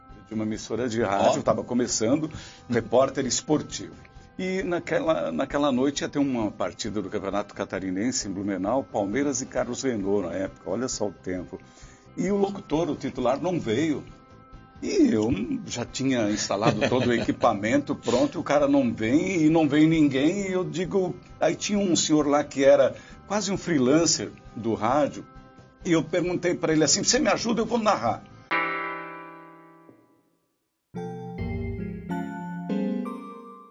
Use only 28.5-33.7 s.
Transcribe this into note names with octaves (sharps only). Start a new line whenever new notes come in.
E3 D4 D#4 G4 A#4 C5
B2 F3 A4 G5
G#1 E2 G#2 A#3 G4 C7
F3 G#3
F3 C#4 F5 A5 F#6
G3 A3 B3 C#4 G#4 C5
A#4 C6 D6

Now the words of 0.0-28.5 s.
de uma emissora de rádio, estava começando, repórter esportivo. E naquela, naquela noite ia ter uma partida do Campeonato Catarinense em Blumenau, Palmeiras e Carlos Renault na época, olha só o tempo. E o locutor, o titular, não veio. E eu já tinha instalado todo o equipamento pronto, o cara não vem e não vem ninguém. E eu digo, aí tinha um senhor lá que era quase um freelancer do rádio, e eu perguntei para ele assim: você me ajuda, eu vou narrar.